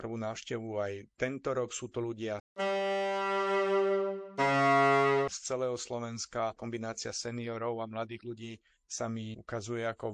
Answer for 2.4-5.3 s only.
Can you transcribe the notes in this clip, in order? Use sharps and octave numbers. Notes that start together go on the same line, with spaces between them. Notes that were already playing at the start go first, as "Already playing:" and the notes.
G3
C#3